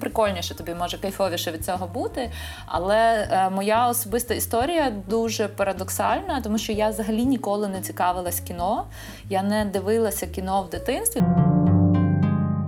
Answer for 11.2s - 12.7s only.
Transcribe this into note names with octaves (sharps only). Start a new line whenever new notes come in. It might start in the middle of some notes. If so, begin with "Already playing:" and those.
Already playing: F#1 B1 F3
D3
G2
C4
G#3